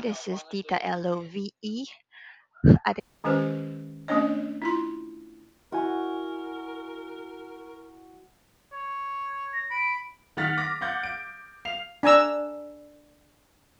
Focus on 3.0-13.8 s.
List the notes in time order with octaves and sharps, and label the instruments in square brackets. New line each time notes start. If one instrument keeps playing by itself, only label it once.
[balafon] D#3 G#3 C#4 G4 B4 C5
A3 B3 C#4 D4 C#5 D#5
E4 F4 C6
[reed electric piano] E4 G#5 [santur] F#4 [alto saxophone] A#4
[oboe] C#5
[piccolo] A#6
[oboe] B5 [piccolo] D7
[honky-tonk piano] D#3 F#5 F6 A6 B6
D6 A#6
F5 F#5 D6 G6 A6
D7
F5 C7 F7
[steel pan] D4 G#5 A#5 E6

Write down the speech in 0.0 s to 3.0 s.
this is Tita LOVE at